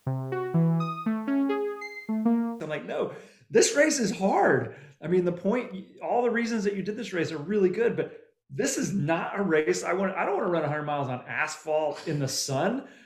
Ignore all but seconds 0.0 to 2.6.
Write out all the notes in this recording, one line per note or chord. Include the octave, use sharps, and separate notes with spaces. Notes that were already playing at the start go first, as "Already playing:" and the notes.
C3
F#4
E3
D#6
A3
C#4
G#4
C7
A3
A#3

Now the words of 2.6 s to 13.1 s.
I'm like, no, this race is hard. I mean, the point, all the reasons that you did this race are really good, but this is not a race. I want, I don't want to run 100 miles on asphalt in the sun.